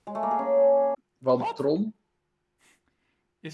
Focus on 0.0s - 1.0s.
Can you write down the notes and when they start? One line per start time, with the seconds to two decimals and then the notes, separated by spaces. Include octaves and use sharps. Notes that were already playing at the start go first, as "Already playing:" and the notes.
0.07 G#3
0.15 A3
0.23 A#3
0.31 G#4
0.39 C#4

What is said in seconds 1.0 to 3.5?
want Wat? Tron. Is